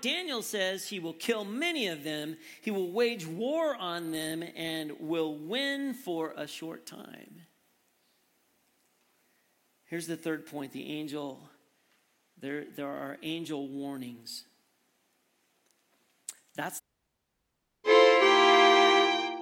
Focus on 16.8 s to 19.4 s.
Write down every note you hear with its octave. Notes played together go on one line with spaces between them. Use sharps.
E4 F4 A4 C5
A#3 G4 G5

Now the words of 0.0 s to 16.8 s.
Daniel says he will kill many of them, he will wage war on them, and will win for a short time. Here's the third point the angel, there, there are angel warnings. That's